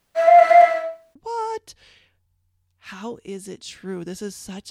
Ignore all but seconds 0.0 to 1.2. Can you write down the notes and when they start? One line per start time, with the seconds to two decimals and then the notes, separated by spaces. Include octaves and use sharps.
0.16 E5
0.27 F5
0.39 E5
0.50 F5
0.61 E5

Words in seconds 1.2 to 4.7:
what? How is it true? This is such